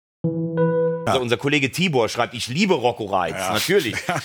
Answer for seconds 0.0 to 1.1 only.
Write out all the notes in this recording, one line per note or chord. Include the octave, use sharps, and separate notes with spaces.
E3
B4